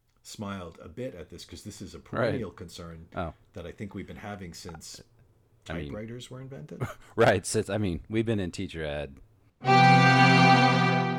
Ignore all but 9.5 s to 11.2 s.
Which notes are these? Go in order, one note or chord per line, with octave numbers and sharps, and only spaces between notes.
C3 F3 B3 G4